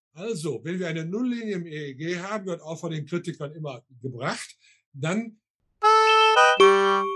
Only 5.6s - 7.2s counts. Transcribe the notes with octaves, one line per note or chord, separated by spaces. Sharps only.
A4 E6
E7 G7
B4 D#5 G5
G3 G4 C#6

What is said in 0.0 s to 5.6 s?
Also, wenn wir eine Nulllinie im EEG haben, wird auch von den Kritikern immer gebracht, dann